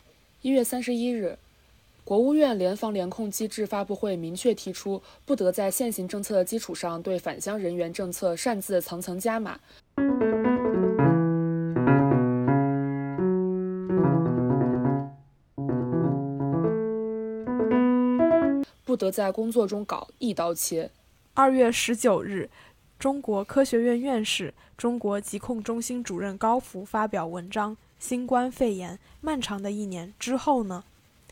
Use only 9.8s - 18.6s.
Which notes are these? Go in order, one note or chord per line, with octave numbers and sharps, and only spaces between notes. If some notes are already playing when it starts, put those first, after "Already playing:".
C#4
B3
A3
A3
B3
B3
A3
F#3
A3
C#3
E3
B2
C#3
C#3
B2
C#3
F#3
F#3
E3
C#3
E3
B2
B2
C#3
B2
B2
C#3
C#3
B2
B2
E3
B2
C#3
C#3
E3
A3
B3
A3
B3
E4
E4
C#4